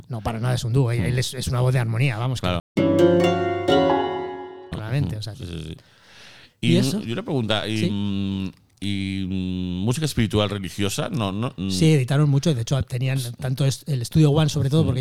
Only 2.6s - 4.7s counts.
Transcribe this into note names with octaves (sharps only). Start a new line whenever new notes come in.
G2 E3 C#4
F3
F#4 F5
E2 C#4 F#4 G#4 F5 B5
G#5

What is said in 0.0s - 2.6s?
No, para nada es un dúo. Él es, es una voz de armonía, vamos, Claro.